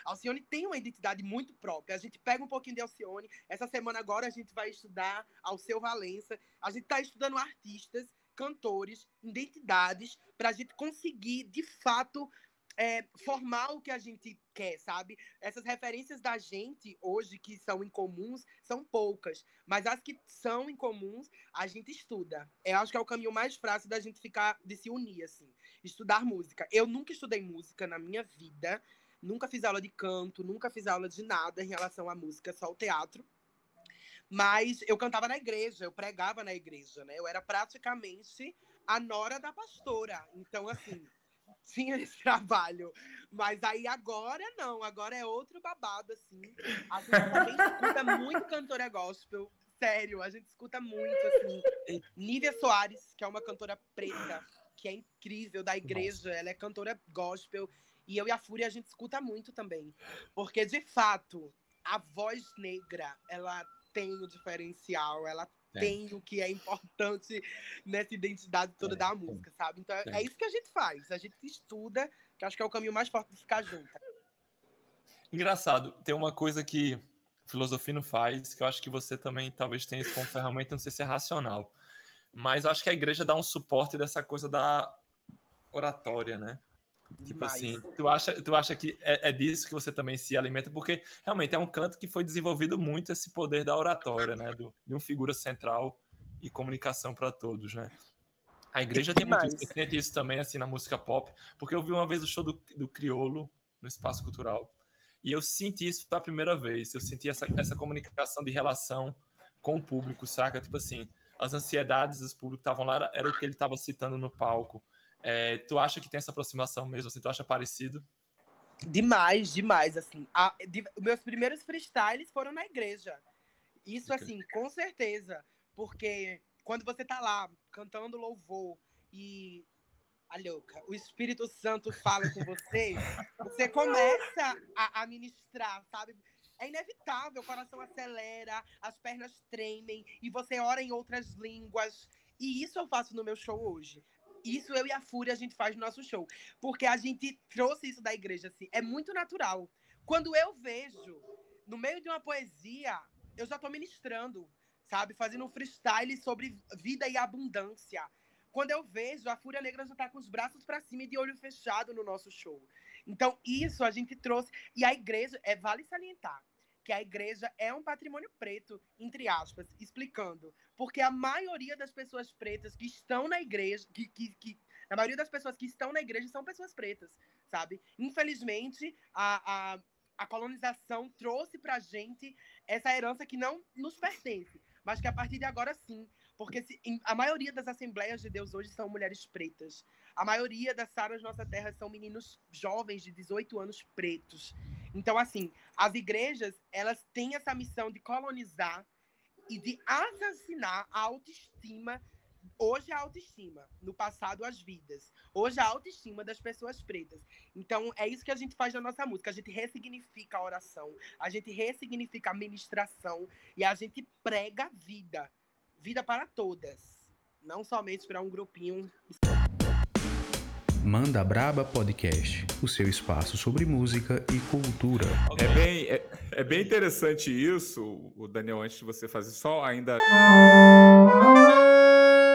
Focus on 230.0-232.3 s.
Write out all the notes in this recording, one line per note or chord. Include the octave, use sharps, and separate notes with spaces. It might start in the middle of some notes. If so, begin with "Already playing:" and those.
Already playing: A4
G#3
G3
G3
G#3 B4
C4 C5
D5
C#4 C#5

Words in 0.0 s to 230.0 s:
Alcione tem uma identidade muito própria. A gente pega um pouquinho de Alcione. Essa semana agora a gente vai estudar Alceu Valença. A gente está estudando artistas, cantores, identidades, para a gente conseguir, de fato, é, formar o que a gente quer, sabe? Essas referências da gente hoje que são incomuns são poucas, mas as que são incomuns a gente estuda. Eu acho que é o caminho mais fácil da gente ficar, de se unir, assim. Estudar música. Eu nunca estudei música na minha vida, nunca fiz aula de canto, nunca fiz aula de nada em relação à música, só o teatro. Mas eu cantava na igreja, eu pregava na igreja, né? Eu era praticamente a nora da pastora. Então, assim tinha esse trabalho. Mas aí agora não, agora é outro babado, assim. A gente também escuta muito cantora gospel. Sério, a gente escuta muito, assim. Nívia Soares, que é uma cantora preta, que é incrível, da igreja. Ela é cantora gospel. E eu e a Fúria a gente escuta muito também. Porque, de fato, a voz negra, ela tem o diferencial, ela tem. tem o que é importante nessa identidade toda da música, sabe? Então é isso que a gente faz. A gente estuda, que acho que é o caminho mais forte de ficar junto. Engraçado, tem uma coisa que filosofia não faz, que eu acho que você também talvez tenha isso como ferramenta, não sei se é racional. Mas acho que a igreja dá um suporte dessa coisa da oratória, né? Tipo assim, tu acha, tu acha que é, é, disso que você também se alimenta? Porque realmente é um canto que foi desenvolvido muito esse poder da oratória, né? Do, de uma figura central e comunicação para todos, né? A igreja tem muito isso, tem isso também, assim, na música pop, porque eu vi uma vez o show do, do Criolo no Espaço Cultural e eu senti isso pela primeira vez. Eu senti essa, essa comunicação de relação com o público, saca? Tipo assim, as ansiedades dos públicos estavam lá, era o que ele estava citando no palco é, tu acha que tem essa aproximação mesmo? Assim, tu acha parecido? Demais, demais, assim. A, de, meus primeiros freestyles foram na igreja. Isso, okay. assim, com certeza. Porque quando você tá lá cantando louvor e a louca, o Espírito Santo fala com você, você começa a, a ministrar, sabe? É inevitável, o coração acelera, as pernas tremem e você ora em outras línguas. E isso eu faço no meu show hoje. Isso eu e a Fúria a gente faz no nosso show. Porque a gente trouxe isso da igreja, assim. É muito natural. Quando eu vejo, no meio de uma poesia, eu já tô ministrando, sabe? Fazendo um freestyle sobre vida e abundância. Quando eu vejo, a Fúria Negra já tá com os braços para cima e de olho fechado no nosso show. Então, isso a gente trouxe. E a igreja, é vale salientar que a igreja é um patrimônio preto, entre aspas, explicando. Porque a maioria das pessoas pretas que estão na igreja, que, que, que a maioria das pessoas que estão na igreja são pessoas pretas, sabe? Infelizmente, a, a, a colonização trouxe pra gente essa herança que não nos pertence, mas que a partir de agora sim. Porque se, em, a maioria das Assembleias de Deus hoje são mulheres pretas. A maioria das Saras Nossa Terra são meninos jovens de 18 anos pretos. Então, assim, as igrejas, elas têm essa missão de colonizar e de assassinar a autoestima. Hoje a autoestima, no passado as vidas. Hoje a autoestima das pessoas pretas. Então é isso que a gente faz na nossa música. A gente ressignifica a oração, a gente ressignifica a ministração e a gente prega a vida vida para todas, não somente para um grupinho. Manda Braba Podcast, o seu espaço sobre música e cultura. É bem, é, é, bem interessante isso, o Daniel, antes de você fazer só ainda